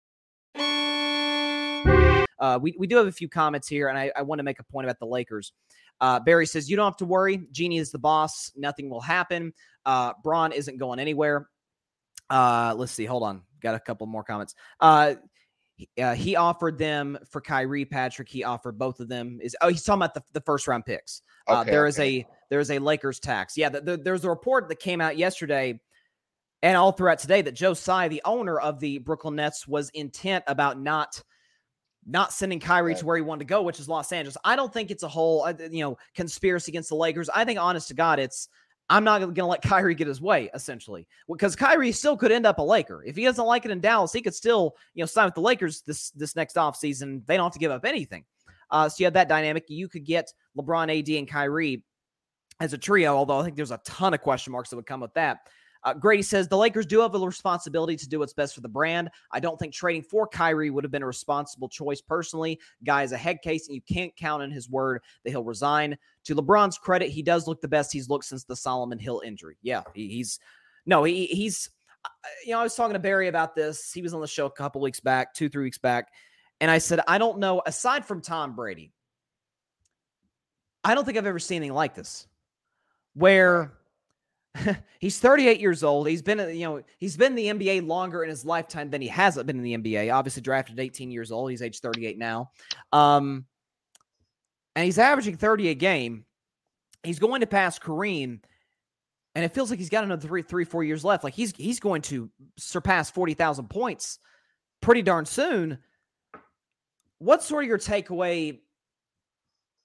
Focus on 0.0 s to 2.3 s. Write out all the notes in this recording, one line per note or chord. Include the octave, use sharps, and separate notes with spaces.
D4 C#6
D1 D#2 D#3 F#4 G4 C5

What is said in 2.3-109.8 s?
Uh, we we do have a few comments here, and I, I want to make a point about the Lakers. Uh, Barry says, You don't have to worry. Jeanie is the boss. Nothing will happen. Uh, Braun isn't going anywhere. Uh, let's see. Hold on. Got a couple more comments. Uh, uh, he offered them for Kyrie Patrick. He offered both of them. Is oh, he's talking about the, the first round picks. Uh, okay, there okay. a there is a Lakers tax. Yeah, the, the, there's a report that came out yesterday and all throughout today that Joe Tsai, the owner of the Brooklyn Nets, was intent about not not sending Kyrie right. to where he wanted to go, which is Los Angeles. I don't think it's a whole, uh, you know, conspiracy against the Lakers. I think, honest to God, it's I'm not going to let Kyrie get his way, essentially, because Kyrie still could end up a Laker. If he doesn't like it in Dallas, he could still, you know, sign with the Lakers this this next offseason. They don't have to give up anything. Uh, so you have that dynamic. You could get LeBron, AD, and Kyrie as a trio, although I think there's a ton of question marks that would come with that. Uh, Grady says the Lakers do have a responsibility to do what's best for the brand. I don't think trading for Kyrie would have been a responsible choice personally. Guy is a head case, and you can't count on his word that he'll resign. To LeBron's credit, he does look the best he's looked since the Solomon Hill injury. Yeah, he, he's no, he, he's. Uh, you know, I was talking to Barry about this. He was on the show a couple weeks back, two, three weeks back, and I said, I don't know. Aside from Tom Brady, I don't think I've ever seen anything like this, where he's 38 years old. He's been, you know, he's been in the NBA longer in his lifetime than he hasn't been in the NBA. Obviously, drafted 18 years old. He's age 38 now. Um, and he's averaging 30 a game. He's going to pass Kareem, and it feels like he's got another three, three, four years left. Like he's he's going to surpass 40,000 points pretty darn soon. What's sort of your takeaway